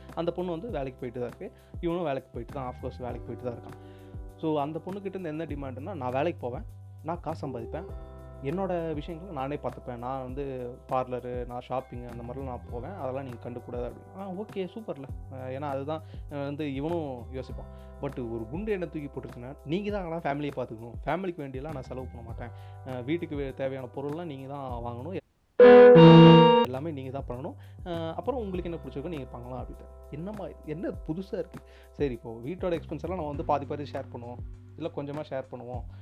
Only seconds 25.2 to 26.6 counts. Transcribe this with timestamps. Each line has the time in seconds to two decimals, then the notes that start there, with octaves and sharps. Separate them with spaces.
25.60 G#3 B3 B4
25.95 E3 A#3 A#5